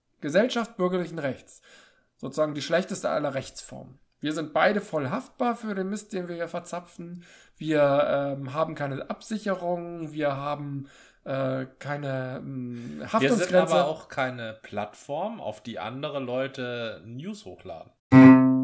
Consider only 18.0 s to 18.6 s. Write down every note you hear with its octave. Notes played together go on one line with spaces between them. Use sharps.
C3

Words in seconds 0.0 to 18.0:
Gesellschaft bürgerlichen Rechts. Sozusagen die schlechteste aller Rechtsformen. Wir sind beide voll haftbar für den Mist, den wir hier verzapfen. Wir ähm, haben keine Absicherung, wir haben äh, keine ähm, Haftungsgrenze. Wir sind aber auch keine Plattform, auf die andere Leute News hochladen.